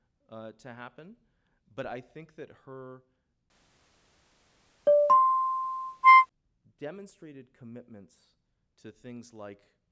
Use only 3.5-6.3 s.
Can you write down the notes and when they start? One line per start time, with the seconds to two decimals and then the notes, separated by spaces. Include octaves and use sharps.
4.87 D5
5.10 C6
6.04 C6